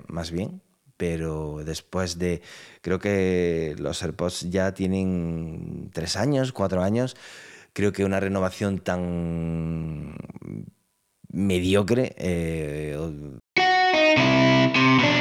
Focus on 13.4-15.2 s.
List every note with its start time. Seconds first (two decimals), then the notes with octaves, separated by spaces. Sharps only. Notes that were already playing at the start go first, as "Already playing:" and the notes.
13.58 F#4 F#5
13.93 D#4
14.17 C3 E4
14.76 C3
14.99 B2 D4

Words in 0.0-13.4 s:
más bien, pero después de, creo que los AirPods ya tienen tres años, cuatro años, creo que una renovación tan mediocre eh,